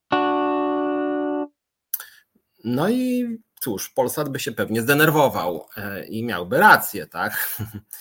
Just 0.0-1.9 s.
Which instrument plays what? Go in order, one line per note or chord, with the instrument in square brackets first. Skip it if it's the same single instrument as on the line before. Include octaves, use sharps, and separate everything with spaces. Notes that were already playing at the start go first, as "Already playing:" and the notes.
[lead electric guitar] D4 F#4